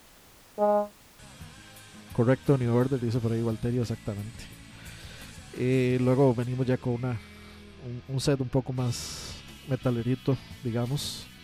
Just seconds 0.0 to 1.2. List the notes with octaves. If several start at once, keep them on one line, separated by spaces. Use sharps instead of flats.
G#3